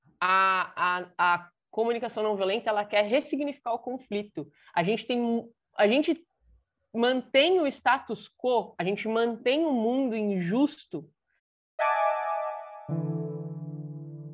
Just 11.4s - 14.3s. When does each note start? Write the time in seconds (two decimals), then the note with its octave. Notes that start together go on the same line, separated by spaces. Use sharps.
11.79 D#5 E5 F#5 G#5 A5 D6
12.89 D3 E3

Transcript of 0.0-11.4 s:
a, a, a comunicação não violenta ela quer ressignificar o conflito. A gente tem a gente mantém o status quo, a gente mantém o mundo injusto,